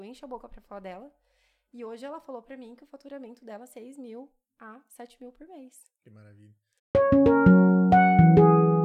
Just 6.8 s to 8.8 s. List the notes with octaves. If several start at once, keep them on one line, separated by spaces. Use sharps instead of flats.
C#5
C#4
A#4
F#3
F#5
E3
G#4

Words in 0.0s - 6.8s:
Eu encho a boca pra falar dela. E hoje ela falou pra mim que o faturamento dela é 6 mil a 7 mil por mês. Que maravilha.